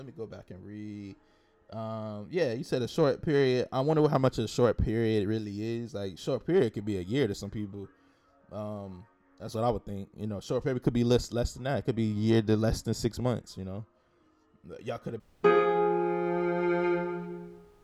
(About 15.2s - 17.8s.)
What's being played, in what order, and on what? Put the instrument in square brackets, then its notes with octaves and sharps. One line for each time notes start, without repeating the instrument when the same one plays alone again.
[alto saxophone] F3 [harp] G#4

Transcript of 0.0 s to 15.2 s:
me go back and read. Um, yeah, you said a short period. I wonder how much of a short period really is. Like, short period could be a year to some people. Um, that's what I would think. You know, short period could be less less than that. It could be a year to less than six months. You know, y'all could have